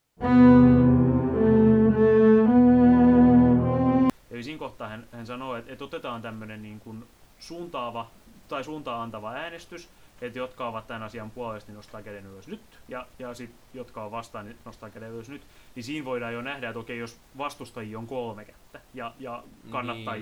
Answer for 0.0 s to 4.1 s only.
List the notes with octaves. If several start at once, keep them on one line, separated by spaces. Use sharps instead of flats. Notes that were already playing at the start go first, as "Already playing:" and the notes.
E2 C3 B3
A3
A3
E2 B2 B3
C4